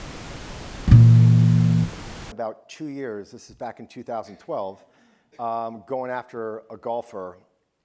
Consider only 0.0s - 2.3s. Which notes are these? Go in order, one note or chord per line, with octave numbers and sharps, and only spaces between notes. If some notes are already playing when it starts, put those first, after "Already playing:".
A#2 E3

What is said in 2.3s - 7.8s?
about two years. This is back in 2012, um, going after a golfer